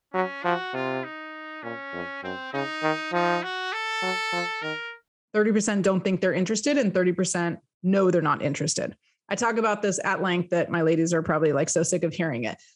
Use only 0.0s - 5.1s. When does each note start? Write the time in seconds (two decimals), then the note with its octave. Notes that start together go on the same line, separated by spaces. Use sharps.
0.14 F#3 C#4
0.44 F3 F#4
0.74 C3 F4
1.04 D#4
1.63 A#2 C#4
1.93 F2
2.23 F#2 C4
2.53 C#3 D#4
2.82 D#3
3.12 F3 D#4
3.43 F#4
3.73 A4
4.02 F#3
4.32 F3
4.62 D#3 A#4